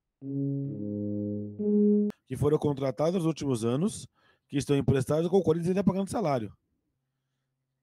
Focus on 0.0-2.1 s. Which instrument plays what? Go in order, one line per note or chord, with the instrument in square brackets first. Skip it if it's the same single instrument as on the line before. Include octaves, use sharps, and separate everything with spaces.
[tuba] C#3
G#2
G#3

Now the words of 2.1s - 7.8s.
que foram contratados nos últimos anos, que estão emprestados com o Corinthians ainda pagando salário.